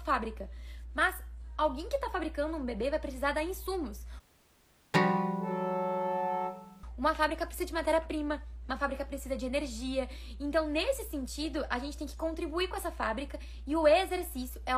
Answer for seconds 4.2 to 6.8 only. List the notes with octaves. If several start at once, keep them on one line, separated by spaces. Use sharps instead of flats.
F3 G3 F#4
F#3 A4